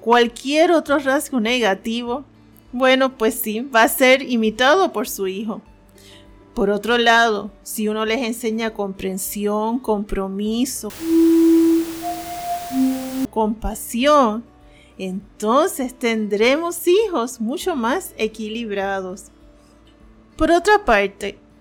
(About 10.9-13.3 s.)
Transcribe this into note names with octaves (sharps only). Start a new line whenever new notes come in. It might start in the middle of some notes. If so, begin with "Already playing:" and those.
E4
F5
C4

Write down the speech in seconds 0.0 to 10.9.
cualquier otro rasgo negativo, bueno, pues sí, va a ser imitado por su hijo. Por otro lado, si uno les enseña comprensión, compromiso,